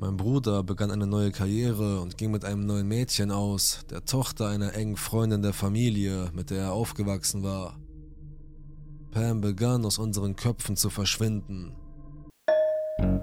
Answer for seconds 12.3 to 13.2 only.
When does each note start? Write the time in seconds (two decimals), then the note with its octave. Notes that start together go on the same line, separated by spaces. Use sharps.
12.48 D#5
12.99 F#1 F#2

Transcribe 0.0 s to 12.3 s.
Mein Bruder begann eine neue Karriere und ging mit einem neuen Mädchen aus, der Tochter einer engen Freundin der Familie, mit der er aufgewachsen war. Pam begann aus unseren Köpfen zu verschwinden.